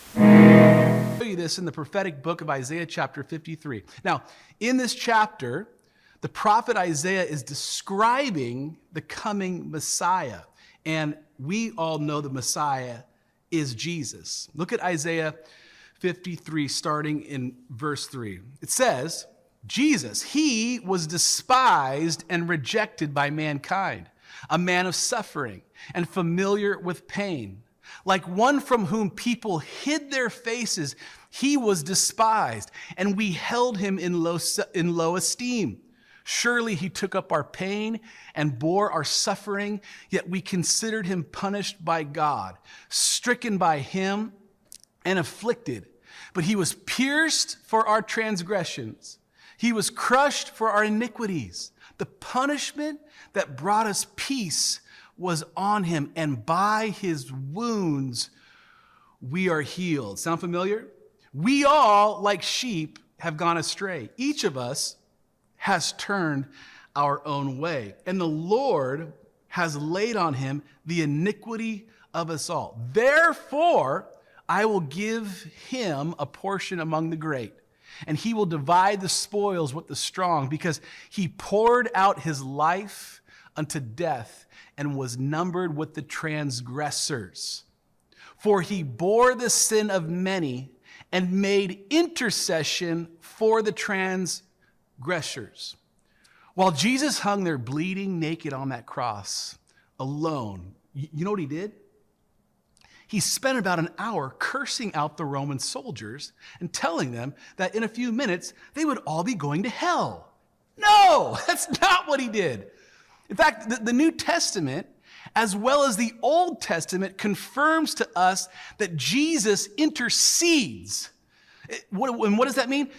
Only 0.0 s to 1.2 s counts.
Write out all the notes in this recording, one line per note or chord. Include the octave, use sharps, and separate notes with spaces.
B2 D#3 E3 G#3 D#4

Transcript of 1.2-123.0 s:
you this in the prophetic book of Isaiah, chapter 53. Now, in this chapter, the prophet Isaiah is describing the coming Messiah. And we all know the Messiah is Jesus. Look at Isaiah 53, starting in verse 3. It says, Jesus, he was despised and rejected by mankind, a man of suffering and familiar with pain like one from whom people hid their faces, he was despised, and we held him in low, in low esteem. Surely he took up our pain and bore our suffering, yet we considered him punished by God, stricken by him and afflicted. But he was pierced for our transgressions. He was crushed for our iniquities. The punishment that brought us peace was on him, and by his wounds we are healed. Sound familiar? We all, like sheep, have gone astray. Each of us has turned our own way. And the Lord has laid on him the iniquity of us all. Therefore, I will give him a portion among the great, and he will divide the spoils with the strong, because he poured out his life unto death and was numbered with the transgressors. For he bore the sin of many and made intercession for the transgressors. While Jesus hung there bleeding naked on that cross alone, you know what he did? He spent about an hour cursing out the Roman soldiers and telling them that in a few minutes they would all be going to hell. No, that's not what he did. In fact, the, the New Testament, as well as the Old Testament, confirms to us that Jesus intercedes. what, and what does that mean?